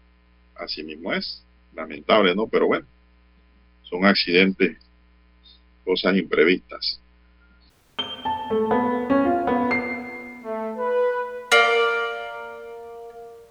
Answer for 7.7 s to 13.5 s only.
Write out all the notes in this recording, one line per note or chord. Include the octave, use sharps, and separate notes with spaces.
G7
A5
A3
B3
C#4
F4
B3
C7
A3
B4
A#3 D5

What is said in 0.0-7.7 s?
Así mismo es. Lamentable, ¿no? Pero bueno, son accidentes, cosas imprevistas.